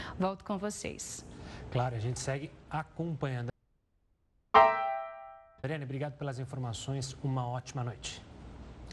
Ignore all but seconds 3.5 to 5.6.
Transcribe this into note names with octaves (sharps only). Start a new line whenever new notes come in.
E5 G5 A#5 C6 D6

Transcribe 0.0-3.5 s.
Volto com vocês. Claro, a gente segue acompanhando.